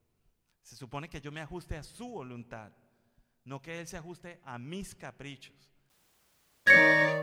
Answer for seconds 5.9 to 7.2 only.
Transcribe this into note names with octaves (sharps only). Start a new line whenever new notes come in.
D#3 C#5 D5 G#6 A#6 C#7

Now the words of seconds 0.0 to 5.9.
Se supone que yo me ajuste a su voluntad, no que Él se ajuste a mis caprichos,